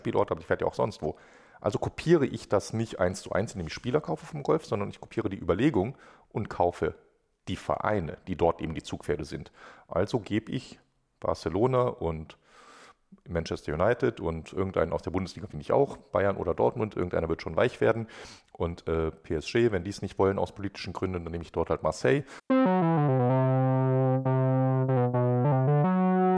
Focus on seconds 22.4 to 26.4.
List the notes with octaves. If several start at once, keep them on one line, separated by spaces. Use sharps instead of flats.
C4
F#3
E3
D3
C3
B2
C3
C3
C3
B2
B2
D3
C3
D3
F#3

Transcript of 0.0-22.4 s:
Spielort, aber die fährt ja auch sonst wo. Also kopiere ich das nicht eins zu eins, indem ich Spieler kaufe vom Golf, sondern ich kopiere die Überlegung und kaufe die Vereine, die dort eben die Zugpferde sind. Also gebe ich Barcelona und Manchester United und irgendeinen aus der Bundesliga finde ich auch, Bayern oder Dortmund, irgendeiner wird schon weich werden. Und äh, PSG, wenn die es nicht wollen aus politischen Gründen, dann nehme ich dort halt Marseille